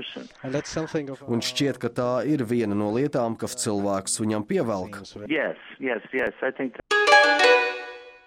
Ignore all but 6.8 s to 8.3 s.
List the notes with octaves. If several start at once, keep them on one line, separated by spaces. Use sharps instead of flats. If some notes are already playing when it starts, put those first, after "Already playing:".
G#4
D5 G#5
D4
F#4 B4